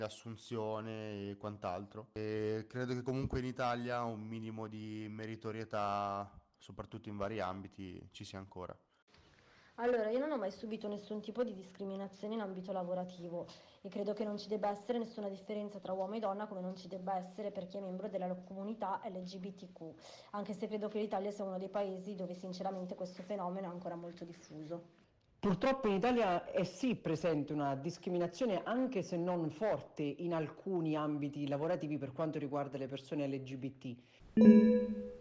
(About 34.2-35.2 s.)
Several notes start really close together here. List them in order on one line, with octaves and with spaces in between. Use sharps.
A3 B4 G#3